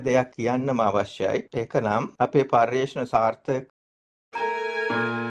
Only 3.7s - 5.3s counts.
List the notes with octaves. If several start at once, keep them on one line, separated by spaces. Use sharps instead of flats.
A3 A#4 G#5 A#5
A#2